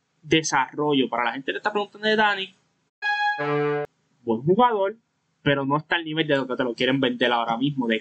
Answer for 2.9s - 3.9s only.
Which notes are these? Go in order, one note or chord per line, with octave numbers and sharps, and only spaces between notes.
G#5
D3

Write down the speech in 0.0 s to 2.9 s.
desarrollo. Para la gente que está preguntando de Dani,